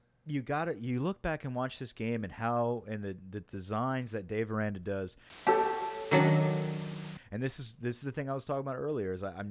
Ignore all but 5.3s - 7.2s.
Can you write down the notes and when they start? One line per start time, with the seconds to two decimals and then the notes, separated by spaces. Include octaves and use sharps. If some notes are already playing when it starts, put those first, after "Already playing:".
5.47 G4 A4 C#5 A5
6.11 D#3 F#3 D4